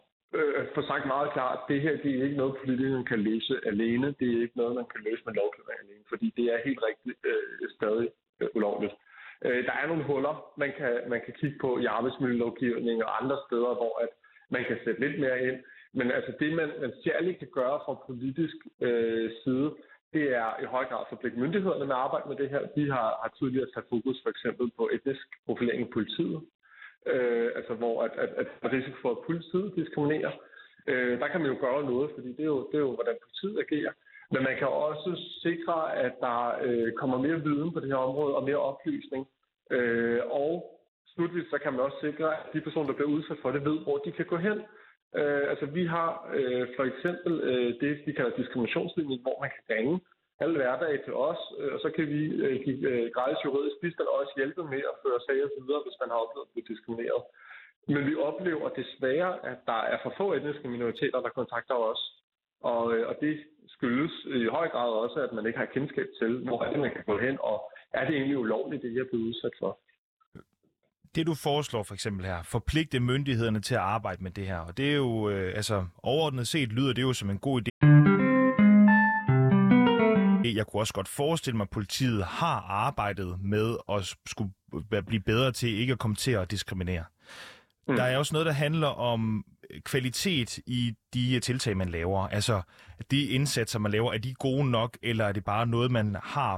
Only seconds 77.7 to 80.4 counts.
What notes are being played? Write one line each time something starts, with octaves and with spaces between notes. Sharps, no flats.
D3
G3
C4
G#3
A5
C3
G3
B3
A#4
A3
G3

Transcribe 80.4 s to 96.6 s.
Jeg kunne også godt forestille mig, at politiet har arbejdet med at skulle blive bedre til ikke at komme til at diskriminere. Mm. Der er også noget, der handler om kvalitet i de tiltag, man laver. Altså, de indsatser, man laver, er de gode nok, eller er det bare noget, man har